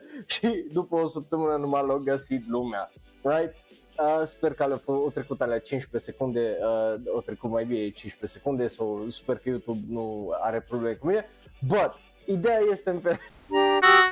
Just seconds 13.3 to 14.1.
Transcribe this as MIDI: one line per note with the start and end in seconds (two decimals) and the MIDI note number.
13.51 13.79 62
13.51 13.79 67
13.51 13.79 82
13.83 14.05 66
13.83 13.99 67
13.83 13.99 87
13.83 13.99 88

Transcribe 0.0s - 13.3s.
și după o săptămână numai l-au găsit lumea. Right? Uh, sper că au trecut alea 15 secunde, uh, au trecut mai bine 15 secunde sau sper că YouTube nu are probleme cu mine. But, ideea este în